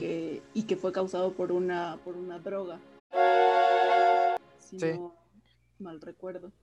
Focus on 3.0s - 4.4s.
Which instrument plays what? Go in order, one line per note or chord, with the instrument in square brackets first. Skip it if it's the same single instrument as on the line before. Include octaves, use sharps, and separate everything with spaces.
[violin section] F#4 A#4 C#5 F#5 A5 [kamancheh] F5
[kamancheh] F5
F5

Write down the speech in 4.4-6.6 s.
si Sí. no mal recuerdo.